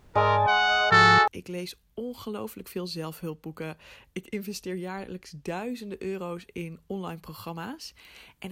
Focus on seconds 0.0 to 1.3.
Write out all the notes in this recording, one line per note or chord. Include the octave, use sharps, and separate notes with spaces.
G#2 G#3 A#4 D5 G#5 A5 E6
D#5 F#5
G#2 F3 F#4 A4